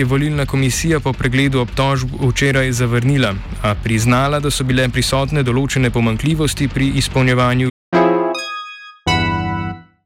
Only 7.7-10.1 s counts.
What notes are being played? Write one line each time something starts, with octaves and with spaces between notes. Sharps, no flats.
F3 C4 E4 G#4 C#5
D#6 G#6
G1 E2 G2 F#5 B5 E6